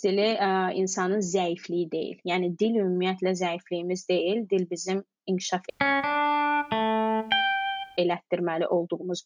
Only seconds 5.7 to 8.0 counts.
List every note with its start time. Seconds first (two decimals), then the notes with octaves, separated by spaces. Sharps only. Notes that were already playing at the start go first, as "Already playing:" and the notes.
5.81 C#4
6.04 D4
6.72 A3
7.32 G5